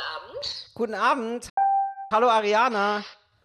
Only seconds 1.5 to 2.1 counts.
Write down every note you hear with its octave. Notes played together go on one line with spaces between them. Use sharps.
G5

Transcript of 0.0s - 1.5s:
Abend. Guten Abend,